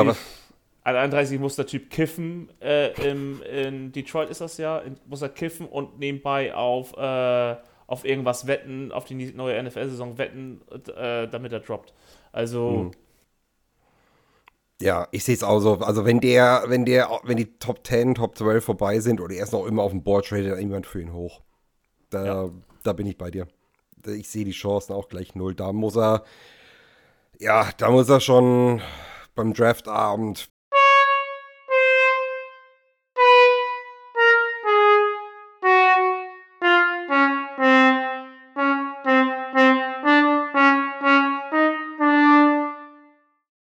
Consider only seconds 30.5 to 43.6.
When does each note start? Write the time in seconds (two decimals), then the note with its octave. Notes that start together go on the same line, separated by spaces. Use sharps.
30.74 C#5
31.71 C5
33.18 B4
34.17 A#4
34.66 G#4
35.64 F#4
36.62 F4
37.10 C#4
37.60 C4
38.57 C#4
39.06 C4
39.55 C4
40.05 D4
40.55 C#4
41.03 C#4
41.52 D#4
42.01 D4